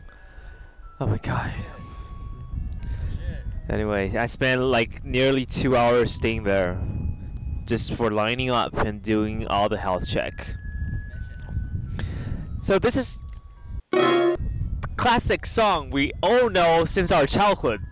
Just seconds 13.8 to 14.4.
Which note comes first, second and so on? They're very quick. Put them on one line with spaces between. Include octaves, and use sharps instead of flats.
F#4 D#5 E5 F4 C#5